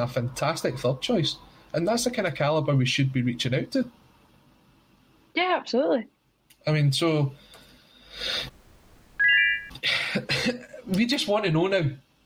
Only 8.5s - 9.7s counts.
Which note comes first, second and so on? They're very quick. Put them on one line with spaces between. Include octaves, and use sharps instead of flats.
G#6 B6 F7 A6 D7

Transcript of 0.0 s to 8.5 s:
a fantastic third choice, and that's the kind of caliber we should be reaching out to. Yeah, absolutely. I mean, so